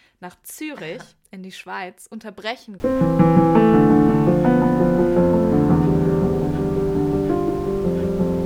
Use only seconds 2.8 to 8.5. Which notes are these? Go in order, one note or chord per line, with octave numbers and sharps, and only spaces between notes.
C4
E3
E3
E3
A3
D3
D3
D3
F3
B3
B3
F3
F3
F2
A3
D3
E2
G3
G3
E2
D3
G3
G3
D3
G3
F4
F4
G3
F2
G3
F2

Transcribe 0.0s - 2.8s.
nach Zürich in die Schweiz, unterbrechen